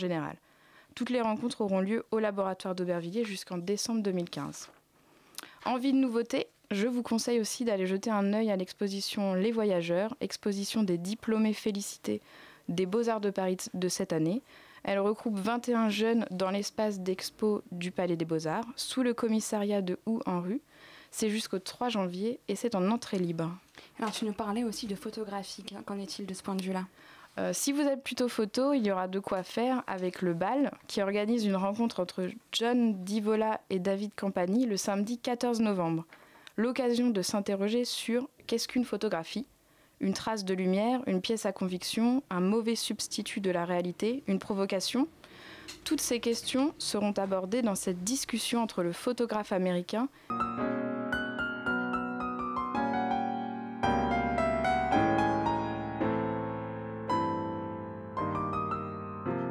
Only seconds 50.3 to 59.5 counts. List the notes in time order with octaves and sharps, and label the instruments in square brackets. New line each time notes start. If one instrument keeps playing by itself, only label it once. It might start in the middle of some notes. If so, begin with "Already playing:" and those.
Already playing: [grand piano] A#2 F#3 A#3 D#6
E6
B2 G#3 C#4
F#6
F6
B2 F#3 B3 F6
E6
D#6
D6
C6
A#2 G3 A#3 C#4 G#5
F#5
G5
C#2 B2 G3 A#3 C#4 G5
F5
E5
F#5
A2 E3 G#3 C#4 G5
G#5
A#5
A2 E3 A3 C4
G2 E3 A3 C4 B5
G2 D#3 G3 A#3 C6
D6
D#6
E6
C3 F3 A#3